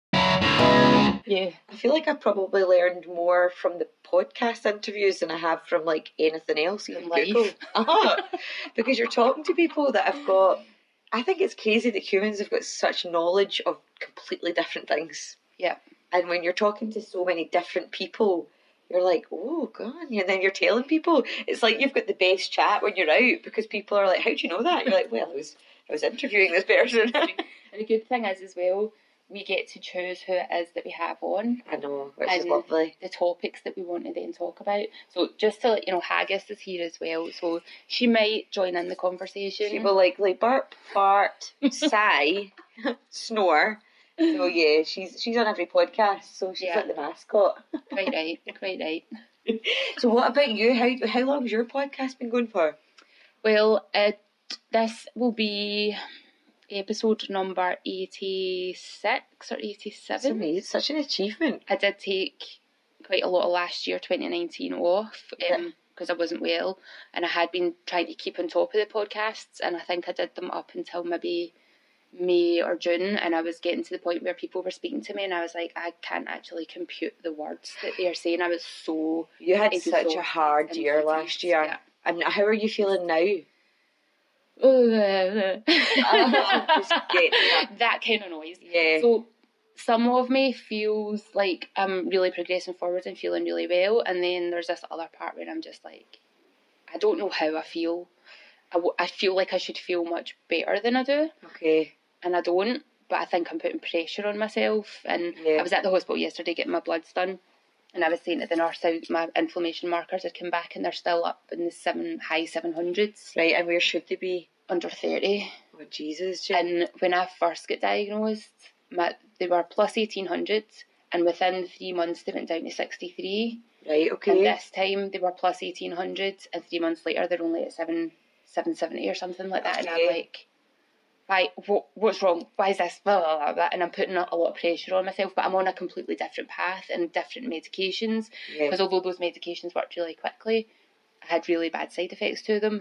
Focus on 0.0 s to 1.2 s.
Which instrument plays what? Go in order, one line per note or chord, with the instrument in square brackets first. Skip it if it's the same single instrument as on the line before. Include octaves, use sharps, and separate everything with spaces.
[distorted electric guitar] F#3 E4
A2 D3
[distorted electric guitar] C#2 G#3 [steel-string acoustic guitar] B2 E3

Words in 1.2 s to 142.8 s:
Yeah. I feel like I probably learned more from the podcast interviews than I have from like anything else in life. uh-huh. because you're talking to people that have got I think it's crazy that humans have got such knowledge of completely different things. Yeah. And when you're talking to so many different people, you're like, oh god, and then you're telling people it's like you've got the best chat when you're out because people are like, how do you know that? And you're like, well, it was I was interviewing this person. and the good thing is as well, we get to choose who it is that we have on. I know, which is lovely. The topics that we want to then talk about. So just to let you know, Haggis is here as well, so she might join in the conversation. She will likely burp, fart, sigh, snore. So yeah, she's she's on every podcast, so she's yeah. like the mascot. quite right, quite right. so what about you? How how long has your podcast been going for? Well, it this will be episode number eighty six or 87. It's amazing. Such an achievement. I did take quite a lot of last year, 2019, off um, Yeah. because I wasn't well, and I had been trying to keep on top of the podcasts, and I think I did them up until maybe May or June, and I was getting to the point where people were speaking to me, and I was like, I can't actually compute the words that they are saying. I was so You had such a hard year last year. yeah. And how are you feeling now? Just getting that. that kind of noise. Yeah. So some of me feels like I'm really progressing forward and feeling really well, and then there's this other part where I'm just like, I don't know how I feel. I, w- I feel like I should feel much better than I do, Okay. and I don't. But I think I'm putting pressure on myself. And Yeah. I was at the hospital yesterday getting my bloods done, and I was saying to the nurse how my inflammation markers had come back, and they're still up in the seven high seven hundreds, Right, and where should they be? under thirty. Oh Jesus, Jen. And when I first got diagnosed, my, they were plus 1800, and within three months they went down to 63. right, okay. And this time they were plus 1800, and three months later they're only at 7, 770 or something like that. And I'm like, why, what, what's wrong? Why is this? Blah, blah, blah, blah. And I'm putting a, lot of pressure on myself, but I'm on a completely different path and different medications. Yeah. Because although those medications worked really quickly, I had really bad side effects to them.